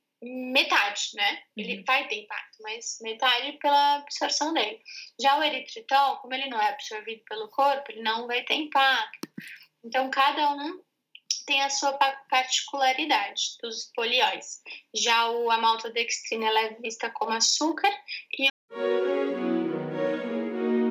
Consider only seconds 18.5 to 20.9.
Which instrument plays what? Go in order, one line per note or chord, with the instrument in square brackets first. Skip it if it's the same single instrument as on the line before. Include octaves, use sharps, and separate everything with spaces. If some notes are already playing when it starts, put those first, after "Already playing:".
[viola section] B3 F#4 A#4 C#5
C#4 G#4 C#5
F#3 B3 E4
D#3 F#3 B3
B3 D#4 A#4 C#5
A#3 E4 G#4
A#3 D#4 F#4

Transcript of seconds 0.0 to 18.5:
metade, né? Ele uhum. vai ter impacto, mas metade pela absorção dele. Já o eritritol, como ele não é absorvido pelo corpo, ele não vai ter impacto. Então, cada um tem a sua particularidade dos polióis. Já o, a maltodextrina ela é vista como açúcar e